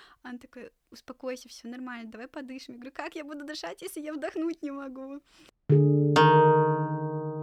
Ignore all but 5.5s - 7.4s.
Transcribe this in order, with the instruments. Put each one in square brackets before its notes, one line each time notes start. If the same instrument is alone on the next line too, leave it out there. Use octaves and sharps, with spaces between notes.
[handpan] D3 G#4
[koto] D#3